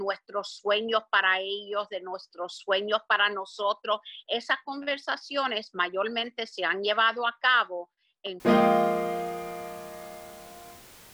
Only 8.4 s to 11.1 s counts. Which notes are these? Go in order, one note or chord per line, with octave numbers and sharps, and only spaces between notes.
F3 G#3 A#3 F4 D#5 G5